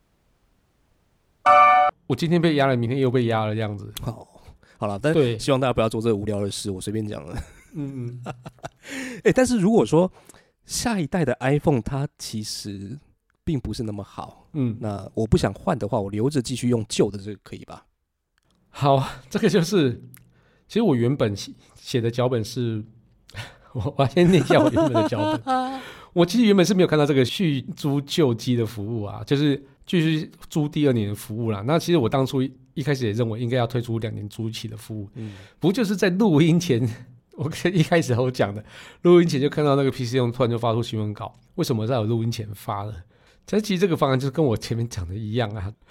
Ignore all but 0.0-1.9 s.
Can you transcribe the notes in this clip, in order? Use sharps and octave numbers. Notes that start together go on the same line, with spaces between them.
D5 F#5 D6 E6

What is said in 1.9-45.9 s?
我今天被压了，明天又被压了这样子。好，好了，但对，希望大家不要做这个无聊的事。我随便讲了。嗯嗯。哎，但是如果说 下一代的 iPhone 它其实 并不是那么好，嗯，那我不想换的话，我留着继续用旧的这个可以吧？好，这个就是。其实我原本写写的脚本是，我我先念一下我原本的脚本。我其实原本是没有看到这个续租旧机的服务啊，就是继续租第二年的服务啦。那其实我当初一开始也认为应该要推出两年租期的服务。嗯，不就是在录音前，我一开始我讲的，录音前就看到那个 PC 用突然就发出新闻稿，为什么在我录音前发了？其实这个方案就是跟我前面讲的一样啊，